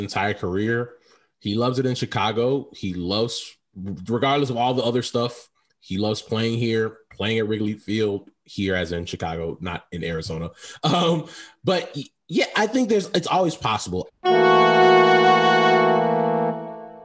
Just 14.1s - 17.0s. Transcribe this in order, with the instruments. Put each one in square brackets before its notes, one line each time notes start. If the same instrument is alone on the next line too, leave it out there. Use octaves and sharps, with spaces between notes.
[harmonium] E3 A3 A#3 [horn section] F#4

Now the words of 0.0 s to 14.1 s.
entire career. He loves it in Chicago. He loves, regardless of all the other stuff, he loves playing here, playing at Wrigley Field here, as in Chicago, not in Arizona. Um, but yeah, I think there's it's always possible.